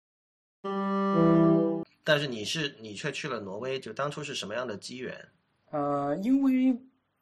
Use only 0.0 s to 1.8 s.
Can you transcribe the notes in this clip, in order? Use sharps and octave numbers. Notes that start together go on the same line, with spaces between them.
G3
E3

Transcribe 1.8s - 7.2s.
但是你是你却去了挪威，就当初是什么样的机缘？呃，因为